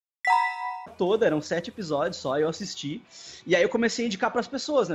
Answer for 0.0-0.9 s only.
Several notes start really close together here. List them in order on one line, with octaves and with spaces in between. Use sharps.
B6 F#5 A#5 B5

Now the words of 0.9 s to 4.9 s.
toda, eram sete episódios só, eu assisti. E aí eu comecei a indicar pras pessoas, né?